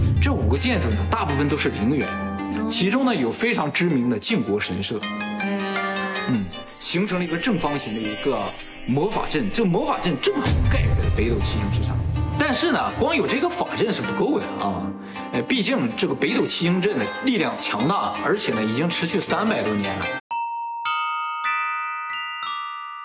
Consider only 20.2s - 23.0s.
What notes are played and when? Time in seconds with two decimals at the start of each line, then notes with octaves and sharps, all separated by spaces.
20.31 A#5
20.85 D#6 F6 C#7 E7 F#7 G7
21.44 D#6 F#6 A6 B6 D7 E7
22.10 B6 F7
22.43 D6 E6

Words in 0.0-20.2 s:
这五个建筑呢，大部分都是陵园，其中呢有非常知名的靖国神社，嗯，形成了一个正方形的一个魔法阵，这个魔法阵正好盖在北斗七星之上。但是呢，光有这个法阵是不够的啊，呃，毕竟这个北斗七星阵的力量强大，而且呢已经持续三百多年了，